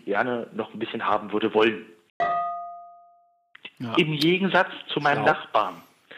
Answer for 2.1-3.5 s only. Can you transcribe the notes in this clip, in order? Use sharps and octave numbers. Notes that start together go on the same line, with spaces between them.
F5 D#6